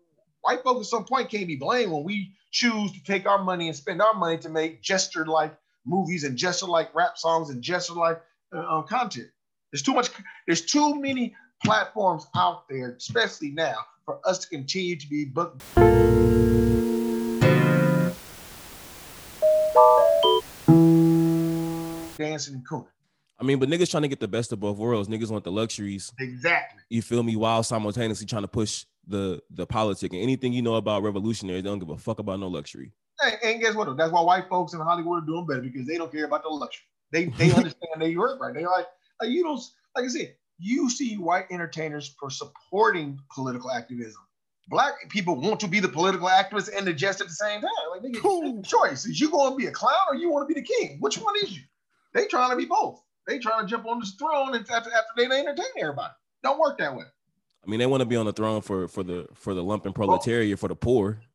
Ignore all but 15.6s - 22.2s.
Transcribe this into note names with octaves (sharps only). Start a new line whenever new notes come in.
B1 G2 A#2 A#3 F4 A4
B2 D3 F3
D#5
B4 D#5 A5 B5 D6
D5 E5
F#4 A4 B5 G7
E3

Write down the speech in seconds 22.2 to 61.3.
dancing and cooning. I mean, but niggas trying to get the best of both worlds. Niggas want the luxuries. Exactly. You feel me? While simultaneously trying to push the the politic and anything you know about revolutionaries, they don't give a fuck about no luxury. And, and guess what? That's why white folks in Hollywood are doing better because they don't care about the luxury. They they understand they work right. They're like, like you don't like I said, you see white entertainers for supporting political activism. Black people want to be the political activists and the jest at the same time. Like they get choice. Is you going to be a clown or you want to be the king? Which one is you? They trying to be both. They trying to jump on this throne and after, after they entertain everybody. Don't work that way. I mean, they want to be on the throne for for the for the lumpen oh. proletariat for the poor.